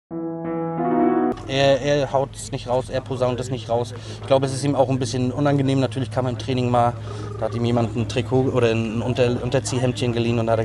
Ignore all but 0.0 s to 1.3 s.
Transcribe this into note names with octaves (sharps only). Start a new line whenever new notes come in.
E3 E4
E3
B3 F4
F#4
D#4 F4
E4 F#4
B3 D#4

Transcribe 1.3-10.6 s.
Er, er haut es nicht raus, er posaunt es nicht raus. Ich glaube, es ist ihm auch ein bisschen unangenehm. Natürlich kam er im Training mal, da hat ihm jemand ein Trikot oder ein Unter Unterziehhemdchen geliehen und da hat er